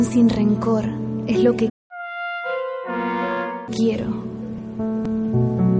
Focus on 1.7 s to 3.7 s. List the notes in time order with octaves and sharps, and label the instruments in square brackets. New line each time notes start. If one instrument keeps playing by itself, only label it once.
[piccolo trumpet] F5
[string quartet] B4 C5
[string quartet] F#3 A#3 B3 [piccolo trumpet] F4
[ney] C#5